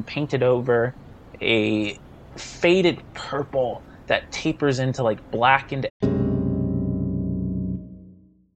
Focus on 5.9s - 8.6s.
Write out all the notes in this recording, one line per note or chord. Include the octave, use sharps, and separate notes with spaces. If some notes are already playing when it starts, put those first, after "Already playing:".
B1 F#2 C3 G#3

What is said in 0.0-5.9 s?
painted over a faded purple that tapers into like blackened